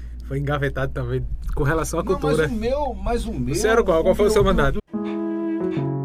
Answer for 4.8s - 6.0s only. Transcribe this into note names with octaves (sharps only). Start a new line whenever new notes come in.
G#3 E4
F#3
C#3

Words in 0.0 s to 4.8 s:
foi engavetado também com relação à Não, cultura. mas o meu, mas o meu. Era qual? Qual foi o seu mandato?